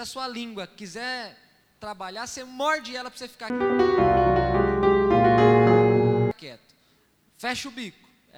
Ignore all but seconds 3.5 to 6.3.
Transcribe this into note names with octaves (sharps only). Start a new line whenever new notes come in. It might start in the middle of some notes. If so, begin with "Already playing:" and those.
Already playing: B3
G4
B3
F#4
C2 F4
F#4
F#3
F#4
G#3 G4
G#3 G4
A#2 F4
F#4
A#2 G#4
F#3 G#4
B2